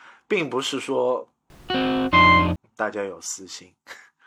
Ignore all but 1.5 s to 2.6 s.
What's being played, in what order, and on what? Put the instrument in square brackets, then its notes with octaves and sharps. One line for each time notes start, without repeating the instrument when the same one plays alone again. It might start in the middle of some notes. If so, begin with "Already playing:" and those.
[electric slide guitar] C4 F#4
[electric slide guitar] F2 D4 D#4 [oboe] C6